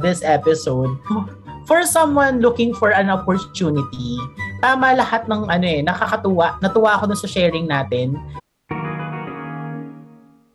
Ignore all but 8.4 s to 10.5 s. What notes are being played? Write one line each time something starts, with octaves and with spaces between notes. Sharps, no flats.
D#3 F#3 A#3 F#4 A#4
G#4 B4
G#4 B4
F#4 A#4
D#3 A#3 C#4 G#4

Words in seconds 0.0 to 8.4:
this episode, for someone looking for an opportunity, tama lahat ng ano eh, nakakatuwa. Natuwa ako dun sa sharing natin